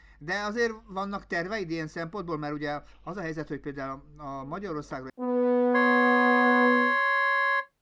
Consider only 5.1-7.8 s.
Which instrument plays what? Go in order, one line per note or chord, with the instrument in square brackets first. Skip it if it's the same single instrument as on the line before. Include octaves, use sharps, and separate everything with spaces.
[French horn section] B3
[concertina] C#5 C6